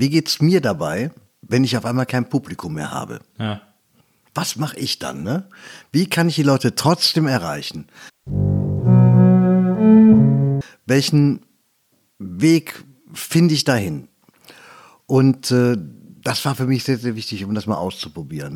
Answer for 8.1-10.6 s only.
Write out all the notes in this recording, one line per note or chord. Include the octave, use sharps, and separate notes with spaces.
G1
B2 F#3
F#3
A3
C#3